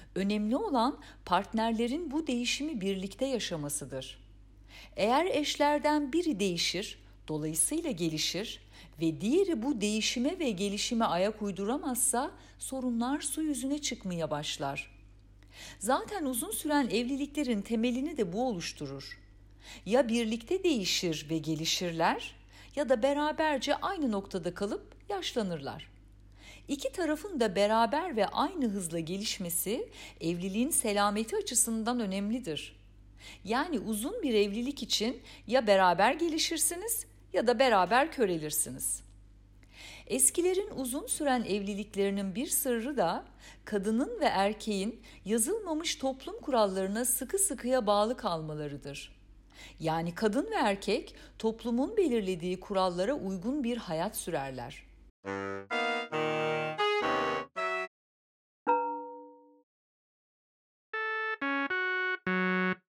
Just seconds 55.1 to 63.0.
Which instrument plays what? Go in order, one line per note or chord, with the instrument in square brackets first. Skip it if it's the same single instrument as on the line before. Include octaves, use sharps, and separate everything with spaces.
[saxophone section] G2
A#3 B3 D#4 F5
A#2 D#3
G#4
D#2 C3 D#3 B3 C#4
F#3 E5
[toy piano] D4 B4 A#5
[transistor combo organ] A4
C#4
F#4
F#3